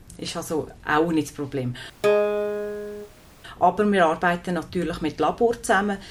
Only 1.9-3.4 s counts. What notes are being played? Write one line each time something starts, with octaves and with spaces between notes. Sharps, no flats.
G#3